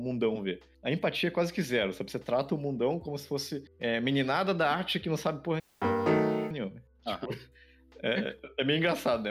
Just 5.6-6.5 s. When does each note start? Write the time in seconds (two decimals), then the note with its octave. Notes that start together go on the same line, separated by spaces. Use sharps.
5.82 G2 A#3
6.06 D#3 F#3 A3